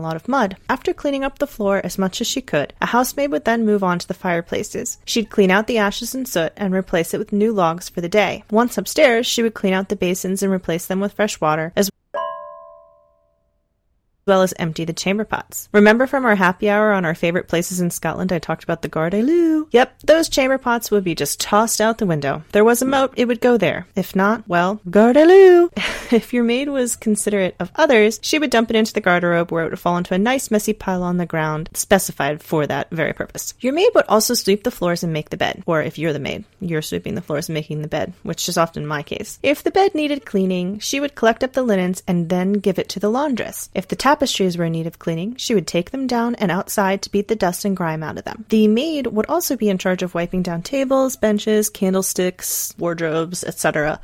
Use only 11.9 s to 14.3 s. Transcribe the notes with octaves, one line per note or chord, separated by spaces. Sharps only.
D5 E5 B5 C6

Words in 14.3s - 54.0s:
well as empty the chamber pots. Remember from our happy hour on our favorite places in Scotland, I talked about the Garde Lou? Yep, those chamber pots would be just tossed out the window. There was a moat, it would go there. If not, well, Garde Lou! if your maid was considerate of others, she would dump it into the garderobe where it would fall into a nice messy pile on the ground, specified for that very purpose. Your maid would also sweep the floors and make the bed. Or if you're the maid, you're sweeping the floors and making the bed, which is often my case. If the bed needed cleaning, she would collect up the linens and then give it to the laundress. If the tapestries were in need of cleaning, she would take them down and outside to beat the dust and grime out of them. The maid would also be in charge of wiping down tables, benches, candlesticks, wardrobes, etc.